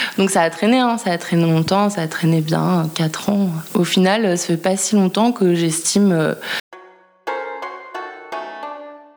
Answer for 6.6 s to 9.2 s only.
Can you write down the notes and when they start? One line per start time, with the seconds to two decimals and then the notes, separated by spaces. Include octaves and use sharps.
6.73 F#3
7.27 C#4 A4 A#4 C5
7.62 F#4 C#5 C6
7.94 D#3 F#4 A4
8.32 F#3 A3 C#4 D#4
8.63 D4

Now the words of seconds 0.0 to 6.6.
Donc ça a traîné, hein. ça a traîné longtemps, ça a traîné bien, quatre ans. Au final, ça fait pas si longtemps que j'estime euh,